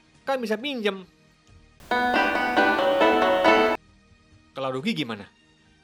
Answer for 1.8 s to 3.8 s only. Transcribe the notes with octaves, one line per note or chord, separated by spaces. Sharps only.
B3
D4 G4 B4
B3
D4 G4 B4
F#3
B3 E4 A4
F#3
B3 E4 A4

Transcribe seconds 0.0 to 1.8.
kan bisa pinjam.